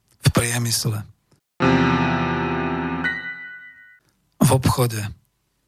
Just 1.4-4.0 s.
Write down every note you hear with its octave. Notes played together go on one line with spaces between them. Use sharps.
E2 C3 F3
F#6 A#6 B6